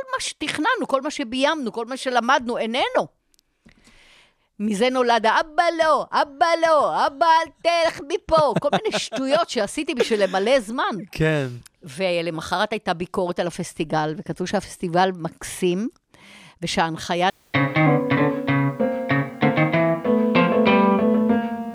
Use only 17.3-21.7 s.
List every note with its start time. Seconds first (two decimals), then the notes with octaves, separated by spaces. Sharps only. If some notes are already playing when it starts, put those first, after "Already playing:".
17.55 C#3 C4 D4
17.76 D#3
17.86 D3 B3 C#4
18.11 C#3
18.17 D3 B3 C#4
18.48 C#3
18.80 A#3 C4
19.10 C#3
19.42 D3 A#3 C4
19.57 D#3
19.73 E3
20.04 A3 B3
20.35 F3 A#3 C4
20.51 A3 B3
20.67 G3 A3 B3
20.99 A3 B3
21.14 A3
21.29 A#3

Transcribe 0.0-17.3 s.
מה שתכננו, כל מה שביימנו, כל מה שלמדנו, איננו. מזה נולד האבא לא, אבא לא, אבא אל תלך מפה, כל מיני שטויות שעשיתי בשביל למלא זמן. כן. ולמחרת הייתה ביקורת על הפסטיגל, וכתבו שהפסטיבל מקסים, ושההנחיה